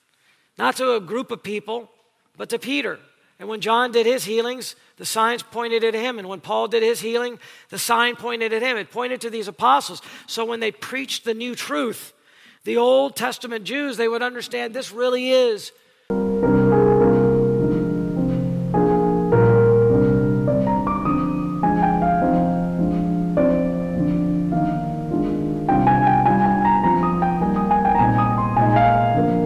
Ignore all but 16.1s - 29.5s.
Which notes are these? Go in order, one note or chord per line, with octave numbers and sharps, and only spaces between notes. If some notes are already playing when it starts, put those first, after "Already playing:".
Already playing: G3 C4 F4 A#4
C3 G3 D4 A#4
G#4
C3 G3 A#3 D4 F4 A#4
D3 F3 G#3 D#4
C3 F3 C4
F3 A#3 D4 F4 G#4
A#2 G3 A#3 A#4
C3 G3 D4
D3 G3 C4 D5
A#5
D6
D3 F3 C4 D#6
F3 G#3 D4 G#5
G5
F5
F3 C4 D#4
F3 G#3 D4
F3 C4 D#4 D5
D3 F3 C4 F4
D#3 A#3 D#4 F5
D#3 G#3 D4 F4
C3 G3 D4 F4 G5
G#5
G5
G3 D4 F4 G#5
G#5
A#5
F3 C4 F4 A#5
D#6
G5
G3 A#3 D#4 G#5
D#6
G#5
G5
A#5
A#2 G3 C4 D#4 G#5
D#6
C6
A#2 G#3 D#4 G#5
F5
D3 F3 A#3